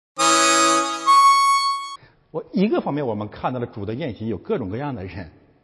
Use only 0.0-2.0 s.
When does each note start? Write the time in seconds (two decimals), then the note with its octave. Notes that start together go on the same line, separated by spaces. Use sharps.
0.19 E3 C#4 D#6
1.07 C#6